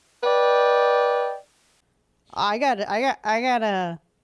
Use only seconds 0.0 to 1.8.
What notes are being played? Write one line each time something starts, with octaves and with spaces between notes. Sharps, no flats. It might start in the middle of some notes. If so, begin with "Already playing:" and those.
B4 D5 D#5 G5